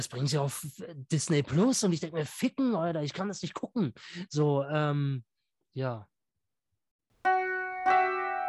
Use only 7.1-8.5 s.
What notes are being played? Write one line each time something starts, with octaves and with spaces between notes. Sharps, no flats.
F#4
F#4 G4 E5